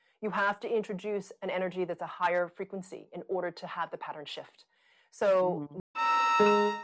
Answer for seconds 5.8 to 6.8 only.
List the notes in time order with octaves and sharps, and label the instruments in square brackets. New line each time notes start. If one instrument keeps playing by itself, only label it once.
[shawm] A#5 [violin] E6
[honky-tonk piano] G#3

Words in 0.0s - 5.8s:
you have to introduce an energy that's a higher frequency in order to have the pattern shift. So mm-hmm.